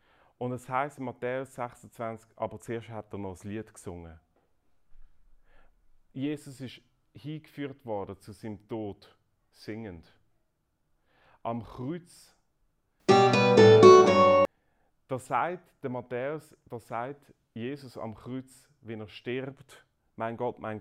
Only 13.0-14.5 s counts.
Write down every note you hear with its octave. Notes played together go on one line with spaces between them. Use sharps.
B2 G3 G4
B4
A2 E3 G3 A4
F#4
G2 F#3 C#5